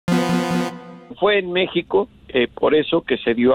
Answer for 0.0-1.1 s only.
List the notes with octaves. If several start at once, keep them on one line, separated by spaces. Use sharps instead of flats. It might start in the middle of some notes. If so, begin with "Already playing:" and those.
F3 B3